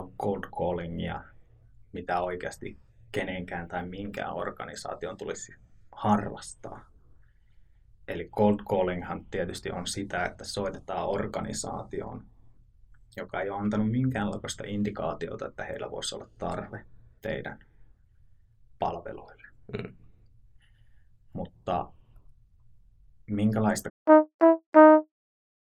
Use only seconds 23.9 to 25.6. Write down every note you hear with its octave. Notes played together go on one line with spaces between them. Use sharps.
D#4
E4
D#4